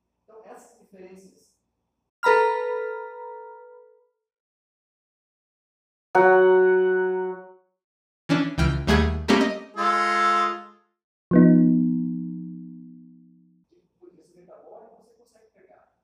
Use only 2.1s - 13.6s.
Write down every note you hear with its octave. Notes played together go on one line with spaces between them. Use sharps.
A4 B4 A#5 B5 F6
F#3 F#5
E3 C#4 D4
C#2 E3 G5 F6
D#2 G3 A3 G#4 F#5 G#6
G3 A3 A#3 C4 C#4 G4
D#5
G#3 F4 A4
F3 B3 D#4